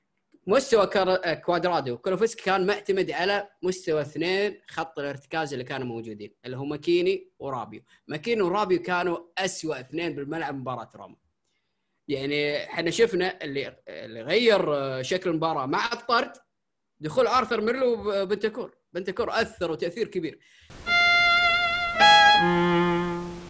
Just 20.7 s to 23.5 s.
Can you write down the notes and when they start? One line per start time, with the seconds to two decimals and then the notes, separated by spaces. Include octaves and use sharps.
20.88 F5
21.95 E5 G#5
22.38 F3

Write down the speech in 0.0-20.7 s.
مستوى كوادرادو. كولوسيفسكي كان معتمد على مستوى اثنين خط الارتكاز اللي كانوا موجودين اللي هو ماكيني ورابيو. ماكيني ورابيو كانوا أسوأ اثنين بالملعب مباراة روما. يعني إحنا شفنا اللي اللي غير شكل المباراة مع الطرد دخول آرثر ميرلو بنتكور بنتكور أثر وتأثير كبير.